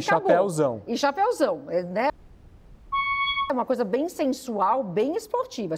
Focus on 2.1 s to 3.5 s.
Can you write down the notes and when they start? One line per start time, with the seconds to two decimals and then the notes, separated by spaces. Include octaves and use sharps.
2.92 C#6